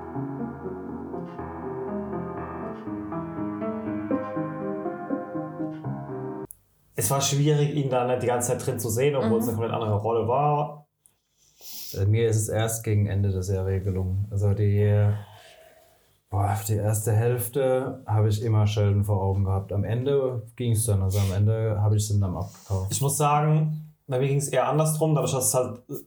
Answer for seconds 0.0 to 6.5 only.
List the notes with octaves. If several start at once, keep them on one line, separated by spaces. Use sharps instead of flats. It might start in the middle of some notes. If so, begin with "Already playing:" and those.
Already playing: E2 F#3
C#3
A#3
F#3
E2
F3
E2
C3
G#3
F3
E2
A3
G#2
E3
G#2
A3
G#2
C4
D#3
G3
F4
C4
D#3
D#3
C#2
C3